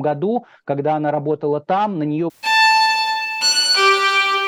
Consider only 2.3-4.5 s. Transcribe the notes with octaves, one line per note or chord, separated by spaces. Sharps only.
A5
F#6
G4